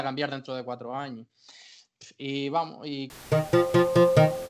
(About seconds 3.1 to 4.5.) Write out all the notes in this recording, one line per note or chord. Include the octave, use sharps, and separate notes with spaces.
D#3
F3
F3
F3
D#3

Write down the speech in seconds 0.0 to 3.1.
a cambiar dentro de cuatro años. Y vamos, y